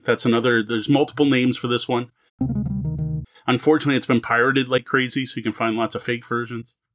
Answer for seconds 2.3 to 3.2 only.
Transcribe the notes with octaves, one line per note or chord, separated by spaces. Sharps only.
D2 C3 C4
A#3
G#3
F3
G3
D#3
D#3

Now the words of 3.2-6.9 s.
Unfortunately, it's been pirated like crazy, so you can find lots of fake versions.